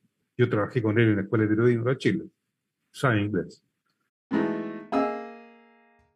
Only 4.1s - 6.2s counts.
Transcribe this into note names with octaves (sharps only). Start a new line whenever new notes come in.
B2 E3 G#3 A3 D#4
A#3 G#4 D#5 E6